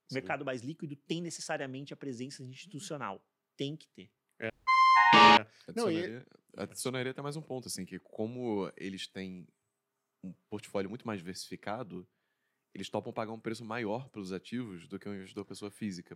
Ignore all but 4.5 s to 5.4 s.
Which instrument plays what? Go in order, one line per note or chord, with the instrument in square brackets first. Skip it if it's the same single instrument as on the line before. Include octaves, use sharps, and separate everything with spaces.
[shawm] C6
[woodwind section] F#5 G#5 A#5
[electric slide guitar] A2 G#4 [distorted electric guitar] D#4 C#5 [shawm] D5